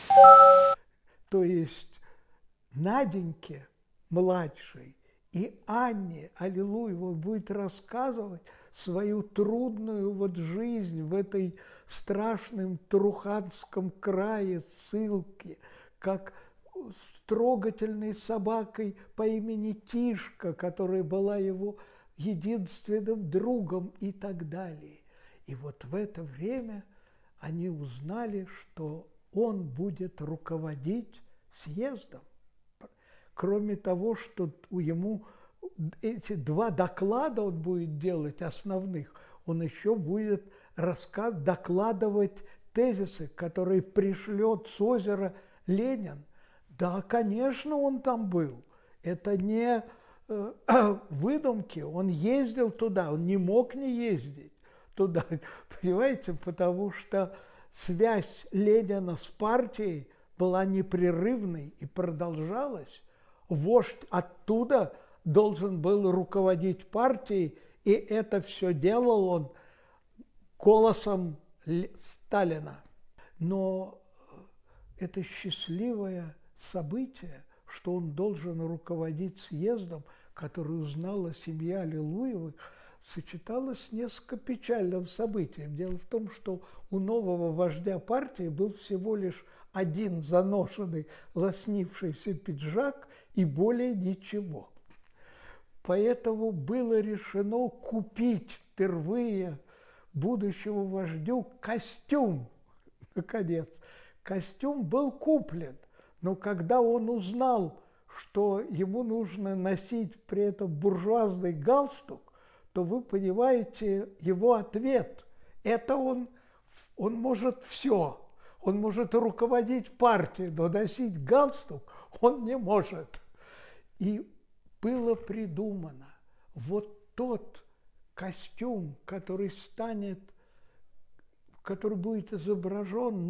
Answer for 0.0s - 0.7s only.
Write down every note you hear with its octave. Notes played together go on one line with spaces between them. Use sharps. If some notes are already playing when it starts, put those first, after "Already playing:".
G5
C#5
E6